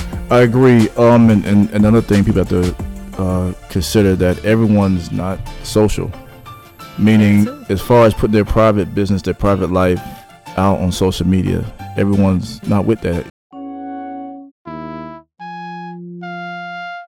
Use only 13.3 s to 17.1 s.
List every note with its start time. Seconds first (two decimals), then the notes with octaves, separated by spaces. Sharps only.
13.53 E2 C#4 C#5 F#5
14.66 D#2 E4
15.40 F3 G#5
16.23 F5